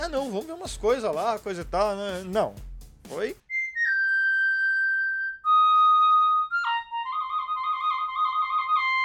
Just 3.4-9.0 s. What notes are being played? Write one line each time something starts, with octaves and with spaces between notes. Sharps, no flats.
C7
A#6
G6
D#6
F6
A#5
A#5
C6
D#6
C6
D#6
C6
D#6
C6
D#6
C6
D#6
C6
D#6
C6
D#6
C6
D#6
C6
D#6
C6
D#6
C6